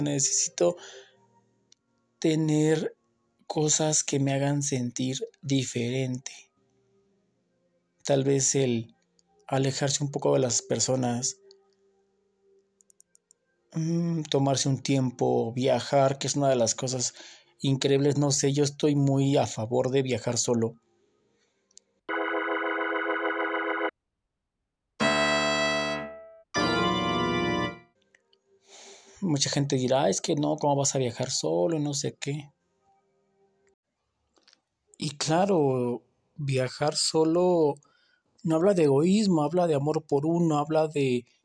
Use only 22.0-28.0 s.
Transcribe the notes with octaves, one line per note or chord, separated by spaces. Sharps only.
E4 G#4 B4 C5 F#5
D2 E5
B1 E2 A#2 F4 B5 D6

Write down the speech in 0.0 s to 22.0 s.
necesito tener cosas que me hagan sentir diferente. Tal vez el alejarse un poco de las personas, Mm, tomarse un tiempo, viajar, que es una de las cosas increíbles. No sé, yo estoy muy a favor de viajar solo.